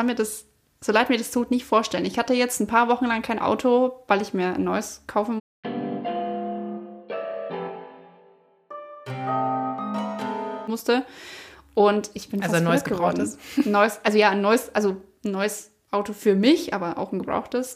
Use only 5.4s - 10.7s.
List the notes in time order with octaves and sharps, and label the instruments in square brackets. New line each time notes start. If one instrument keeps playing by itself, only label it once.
[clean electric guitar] G#2 B2 D3 G3 A#3 B3
G#3 F4 B4 C5 F5
A#4 C#5 D5 E5
F2 G4 A4 B4 G#5
[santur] D5
[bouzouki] C3 G3 C4
[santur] A3 D#5
[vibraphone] G#3 [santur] D#6
[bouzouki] C#4 B4 F#5 [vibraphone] E5 [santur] A#5
[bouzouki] G#3 B3 C4 [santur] A4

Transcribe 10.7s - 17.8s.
musste. Und ich bin also ein neues gebrauchtes. Neues, also ja, ein neues, also ein neues Auto für mich, aber auch ein gebrauchtes.